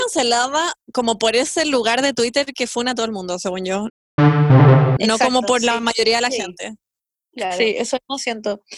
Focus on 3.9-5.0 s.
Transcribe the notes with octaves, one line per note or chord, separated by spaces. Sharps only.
D3
C3
D3
C3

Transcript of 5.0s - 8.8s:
no como por la mayoría de la Sí. gente. Claro. Sí, eso no siento.